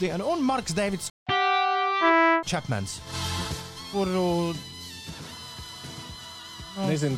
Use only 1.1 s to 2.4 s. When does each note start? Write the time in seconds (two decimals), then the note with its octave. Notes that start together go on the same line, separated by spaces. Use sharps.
1.29 G4 F#5
2.02 E4